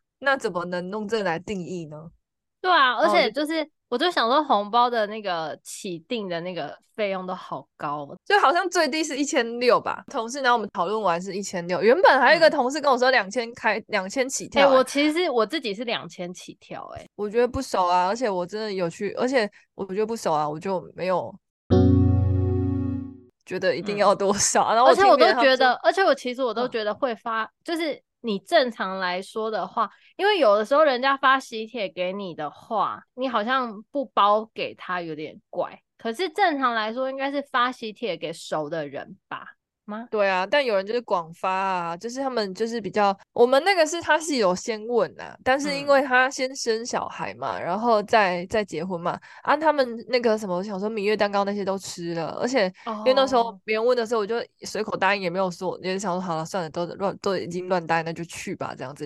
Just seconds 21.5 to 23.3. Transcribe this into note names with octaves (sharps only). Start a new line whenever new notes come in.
F#2 A#2 B3 C#4 F#4